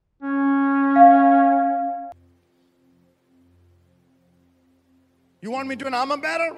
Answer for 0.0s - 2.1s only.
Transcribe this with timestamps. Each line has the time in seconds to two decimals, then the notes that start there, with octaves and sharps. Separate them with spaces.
0.23 C#4
0.96 F5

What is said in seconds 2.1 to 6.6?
You want me to be an armor bearer?